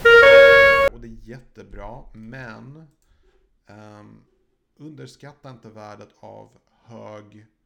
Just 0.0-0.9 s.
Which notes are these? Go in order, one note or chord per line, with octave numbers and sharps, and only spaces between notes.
A#4
C#5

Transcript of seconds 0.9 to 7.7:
Och det är jättebra. Men eh, underskatta inte värdet av hög